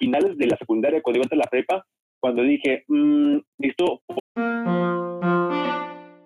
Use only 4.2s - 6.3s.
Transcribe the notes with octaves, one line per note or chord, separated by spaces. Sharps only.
A#3
F3
F3
D4